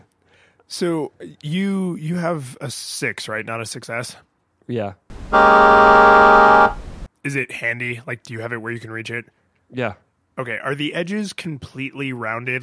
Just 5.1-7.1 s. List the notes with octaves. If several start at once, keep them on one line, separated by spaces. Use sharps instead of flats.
G#3 A#3 C#4 G4 G#4 A#4